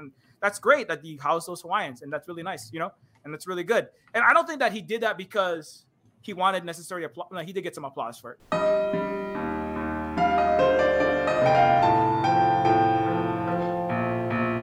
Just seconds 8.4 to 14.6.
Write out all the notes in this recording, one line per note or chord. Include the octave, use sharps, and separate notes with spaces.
G3 D#5
G3
D#2
D#2
G3 F5
D#5
D3 C5
D5
D3 D5
D#5
F1 G5
F5
A2 A5
F3 G5
A2 G5
F3
F3
A#1
A#1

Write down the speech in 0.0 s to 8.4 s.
And that's great that he housed those Hawaiians. And that's really nice, you know? And that's really good. And I don't think that he did that because he wanted necessary applause. No, he did get some applause for it.